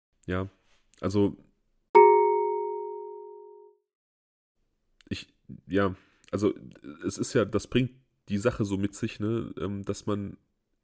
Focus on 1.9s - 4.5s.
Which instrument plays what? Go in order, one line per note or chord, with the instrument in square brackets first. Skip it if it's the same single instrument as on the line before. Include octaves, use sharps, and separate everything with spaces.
[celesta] F#4 G#4 A#5 C#7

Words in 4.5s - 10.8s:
ich, ja, also, es ist ja, das bringt die Sache so mit sich, ne, ähm, dass man